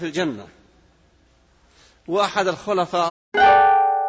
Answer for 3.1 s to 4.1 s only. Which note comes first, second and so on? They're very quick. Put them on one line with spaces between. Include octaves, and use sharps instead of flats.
G#4 F#5 G5 A4 D5